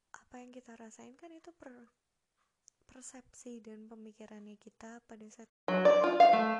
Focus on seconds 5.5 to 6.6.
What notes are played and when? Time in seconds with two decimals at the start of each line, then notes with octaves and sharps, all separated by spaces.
5.68 F#3
5.85 D5
6.04 F4
6.20 F5
6.33 A3